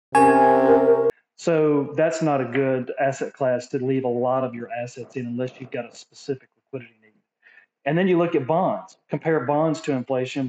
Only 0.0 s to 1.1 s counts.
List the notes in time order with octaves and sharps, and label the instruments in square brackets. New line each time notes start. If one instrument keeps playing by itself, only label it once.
[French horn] C3 [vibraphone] C#4 [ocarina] A#4 [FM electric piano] G#5